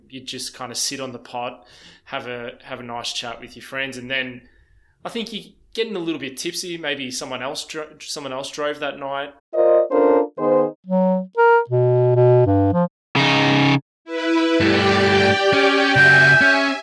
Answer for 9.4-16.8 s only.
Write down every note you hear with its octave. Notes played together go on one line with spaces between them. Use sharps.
F4 A#4 C5 D5 D#5
C#4 D4 F4 A4 A#4 C5
D#3 B3 D#4 G#4 C5
F#3
A#4
B2
B2
G2
F3
C#3 D#4
E4 B4
G2 A3 G4 D5 G5
C#4
C#3 F#4 E5 G#5 G6
C#4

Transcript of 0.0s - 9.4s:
You just kind of sit on the pot, have a have a nice chat with your friends, and then I think you getting a little bit tipsy. Maybe someone else dro- someone else drove that night.